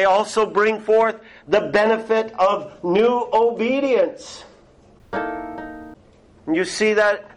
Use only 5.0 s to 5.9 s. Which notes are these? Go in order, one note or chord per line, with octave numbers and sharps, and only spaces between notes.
A#3 D#4 E4 A4
D#4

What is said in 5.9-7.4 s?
You see that